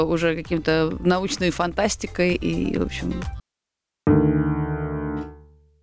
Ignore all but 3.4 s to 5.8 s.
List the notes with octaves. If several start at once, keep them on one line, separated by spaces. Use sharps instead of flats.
D2 D#3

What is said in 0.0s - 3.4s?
уже каким-то научной фантастикой и, в общем,